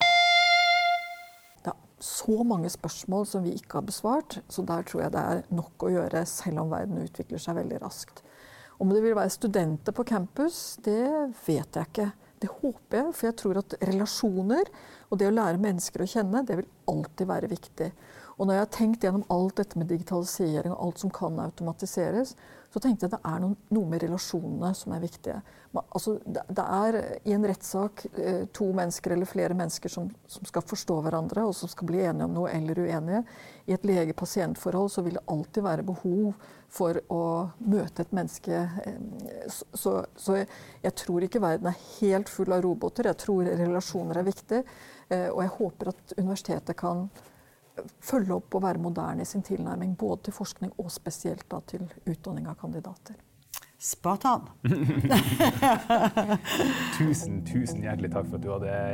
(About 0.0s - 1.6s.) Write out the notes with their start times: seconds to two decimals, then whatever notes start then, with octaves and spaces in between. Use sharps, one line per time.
0.01 F5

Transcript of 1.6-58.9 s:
Det er så mange spørsmål som vi ikke har besvart, så der tror jeg det er nok å gjøre, selv om verden utvikler seg veldig raskt. Om det vil være studenter på campus, det vet jeg ikke. Det håper jeg, for jeg tror at relasjoner og det å lære mennesker å kjenne, det vil alltid være viktig. Og når jeg har tenkt gjennom alt dette med digitalisering og alt som kan automatiseres, så tenkte jeg at det er noe, noe med relasjonene som er viktige. Man, altså, det, det, er i en rettssak eh, to mennesker eller flere mennesker som, som, skal forstå hverandre, og som skal bli enige om noe eller uenige. I et lege-pasient-forhold så vil det alltid være behov for å møte et menneske. Eh, så, så jeg, jeg, tror ikke verden er helt full av roboter. Jeg tror relasjoner er viktig. Eh, og jeg håper at universitetet kan følge opp og være moderne i sin tilnærming. Både til forskning og spesielt da, til utdanning av kandidater. Spatan. tusen, tusen hjertelig takk for at du hadde